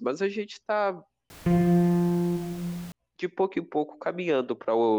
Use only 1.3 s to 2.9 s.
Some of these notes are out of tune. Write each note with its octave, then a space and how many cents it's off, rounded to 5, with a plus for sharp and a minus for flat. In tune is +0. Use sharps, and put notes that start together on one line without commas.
F3 -5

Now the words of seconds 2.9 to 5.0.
de pouco em pouco caminhando para